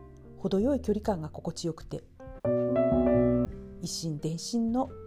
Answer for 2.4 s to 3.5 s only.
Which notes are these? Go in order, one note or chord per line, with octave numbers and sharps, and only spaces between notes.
B2 D5
C4
E5
B1
D5
B2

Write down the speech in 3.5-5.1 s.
一心伝心の